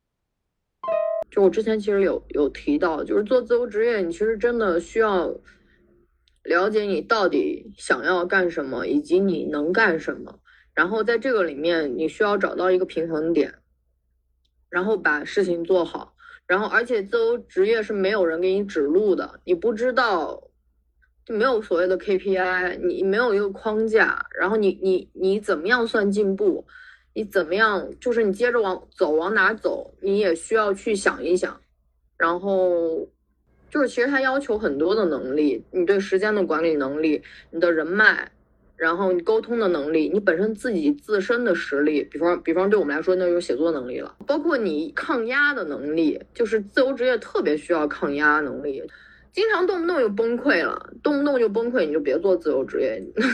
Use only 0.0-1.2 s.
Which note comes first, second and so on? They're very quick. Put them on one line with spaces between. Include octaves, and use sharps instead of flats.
C6 E5 D#5